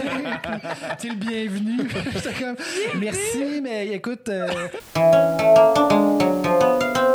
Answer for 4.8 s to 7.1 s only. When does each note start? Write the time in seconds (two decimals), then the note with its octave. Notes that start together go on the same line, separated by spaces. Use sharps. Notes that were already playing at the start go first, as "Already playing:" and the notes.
4.95 E3
5.13 C#4
5.39 A3
5.56 A#3
5.75 D4
5.90 G#3
6.20 F#3
6.44 F3
6.61 B3
6.81 F5
6.95 C4